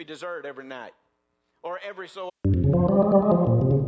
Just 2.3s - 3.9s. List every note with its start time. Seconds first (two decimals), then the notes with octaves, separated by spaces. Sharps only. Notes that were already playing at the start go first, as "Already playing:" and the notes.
2.45 G2
2.54 F2
2.64 C#3
2.73 F3
2.89 G3
3.03 G#3
3.12 G3
3.22 G#3
3.32 F3
3.47 A#2
3.61 C3
3.71 C#3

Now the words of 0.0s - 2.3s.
dessert every night, or every so